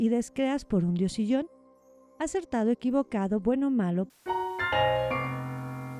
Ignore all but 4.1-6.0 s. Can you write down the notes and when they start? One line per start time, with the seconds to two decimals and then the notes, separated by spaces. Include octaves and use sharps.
4.26 F#4 F#5 A#5
4.59 C6 F6 A6 C7
4.72 B1 C5 D#5 G#5 A#6 F7
5.10 F1 B3 C#6 D6 C7 D7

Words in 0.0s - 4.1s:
y descreas por un diosillón. Acertado, equivocado, bueno, malo,